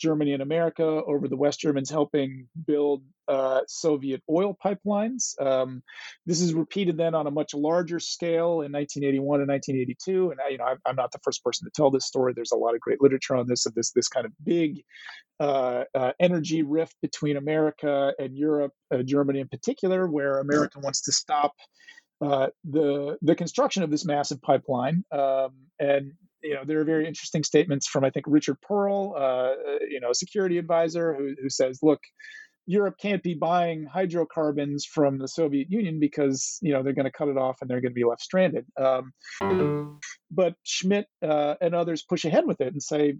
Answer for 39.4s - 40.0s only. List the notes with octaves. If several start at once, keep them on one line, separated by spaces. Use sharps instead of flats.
G2
F#3
D3